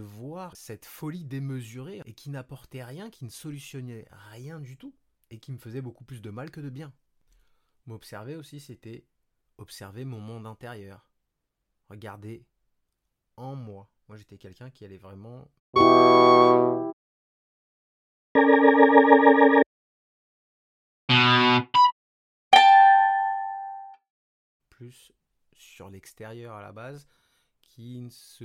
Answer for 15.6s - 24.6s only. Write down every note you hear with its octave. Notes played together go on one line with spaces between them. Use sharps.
B2 E4 G4 C#6
C#4 A4 A#4 D5 G#5 A#5
B2
B5
G5 A5